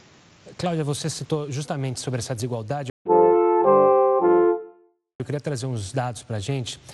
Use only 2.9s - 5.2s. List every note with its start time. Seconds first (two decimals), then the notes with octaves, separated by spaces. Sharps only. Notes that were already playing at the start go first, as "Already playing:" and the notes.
3.07 G2 F3 F4 A4
3.64 G2 D3 G3 G4 C5
4.21 G2 F3 F4 A4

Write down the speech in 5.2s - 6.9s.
Eu queria trazer uns dados para a gente.